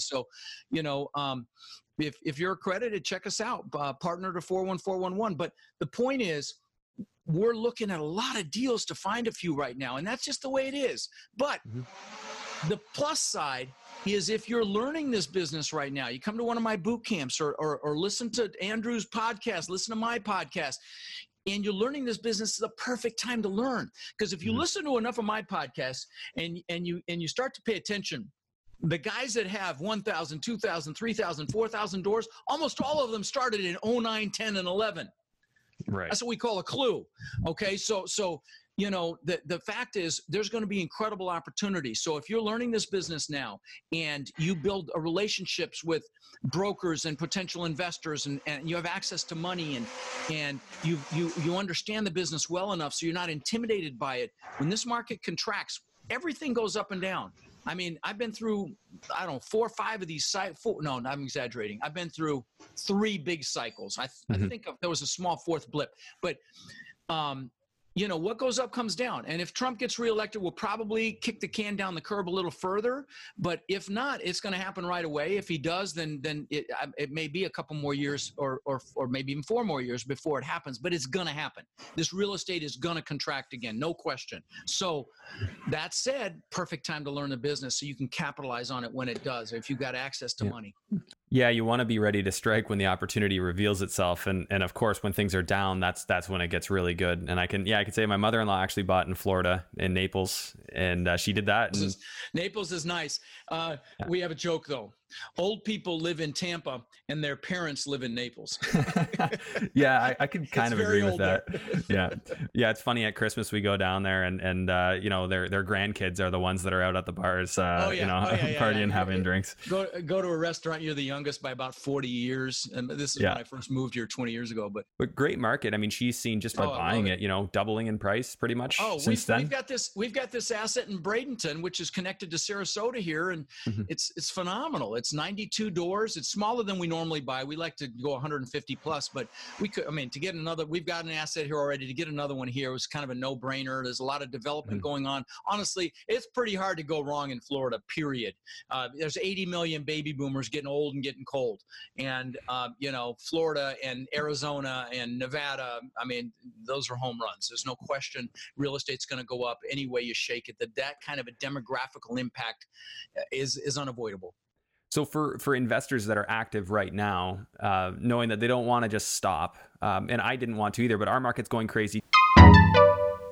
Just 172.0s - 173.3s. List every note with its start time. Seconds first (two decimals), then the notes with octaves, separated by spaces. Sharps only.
172.13 C6 D#6
172.37 E2 G2 A#5 B5
172.54 A5
172.74 B4 D5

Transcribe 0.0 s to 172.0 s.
So, you know, um, if, if you're accredited, check us out, uh, partner to 41411. But the point is, we're looking at a lot of deals to find a few right now, and that's just the way it is. But mm-hmm. the plus side is if you're learning this business right now, you come to one of my boot camps or, or, or listen to Andrew's podcast, listen to my podcast. and you're learning this business is a perfect time to learn because if you mm-hmm. listen to enough of my podcasts and and you and you start to pay attention the guys that have 1,000, 2,000, 3,000, 4,000 doors, almost all of them started in 09, 10, and 11. Right. That's what we call a clue. Okay. So, so, you know, the, the fact is there's going to be incredible opportunity. So if you're learning this business now and you build relationships with brokers and potential investors and, and you have access to money and, and you, you, you understand the business well enough so you're not intimidated by it, when this market contracts, everything goes up and down. I mean, I've been through, I don't know, four or five of these cycles. No, I'm exaggerating. I've been through three big cycles. I, th- mm-hmm. I think there was a small fourth blip, but um, you know what goes up comes down. And if trump gets reelected we'll probably kick the can down the curb a little further. But if not it's going to happen right away. If he does then then it, um, it may be a couple more years or, or or maybe even four more years before it happens. But it's going to happen. This real estate is going to contract again no question. So that said perfect time to learn the business so you can capitalize on it when it does if you've got access to yeah. money yeah, you want to be ready to strike when the opportunity reveals itself, and and of course when things are down, that's that's when it gets really good. And I can yeah, I can say my mother in law actually bought in Florida in Naples, and uh, she did that. And, Naples is nice. Uh, yeah. We have a joke though. Old people live in Tampa and their parents live in Naples. yeah, I, I could kind it's of agree with that. yeah, yeah, it's funny at Christmas we go down there and and uh, you know their their grandkids are the ones that are out at the bars, uh, oh, yeah. you know, oh, yeah, partying, having drinks. Go go to a restaurant. You're the youngest by about forty years, and this is when I first moved here twenty years ago. But but great market. I mean, she's seen just by oh, buying it, you know, doubling in price pretty much. Oh, we've, then. we've got this we've got this asset in Bradenton, which is connected to Sarasota here, and mm-hmm. it's it's phenomenal. It's 92 doors. It's smaller than we normally buy. We like to go 150 plus, but we could, I mean, to get another, we've got an asset here already. To get another one here was kind of a no brainer. There's a lot of development mm-hmm. going on. Honestly, it's pretty hard to go wrong in Florida, period. Uh, there's 80 million baby boomers getting old and getting cold. And, uh, you know, Florida and Arizona and Nevada, I mean, those are home runs. There's no question real estate's going to go up any way you shake it. That that kind of a demographical impact is, is unavoidable. So for for investors that are active right now, uh, knowing that they don't want to just stop, um, and I didn't want to either, but our market's going crazy